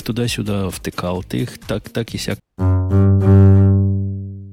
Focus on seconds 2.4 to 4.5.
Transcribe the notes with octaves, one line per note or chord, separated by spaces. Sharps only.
F#2
G2
G2